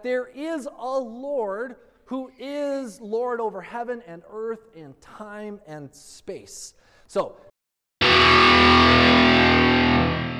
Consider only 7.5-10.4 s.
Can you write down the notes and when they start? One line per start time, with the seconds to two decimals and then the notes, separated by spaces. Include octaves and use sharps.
8.02 B2 E3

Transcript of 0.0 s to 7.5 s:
there is a Lord who is Lord over heaven and earth and time and space. So